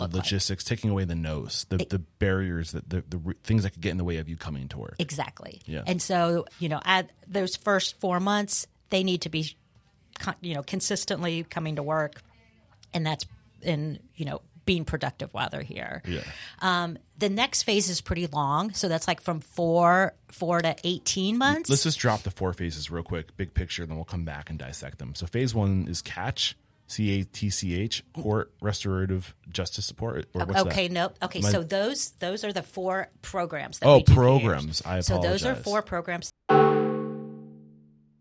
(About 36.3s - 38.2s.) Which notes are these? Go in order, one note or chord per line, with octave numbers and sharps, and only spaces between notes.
D3 A3 D#4 G4 A4 G5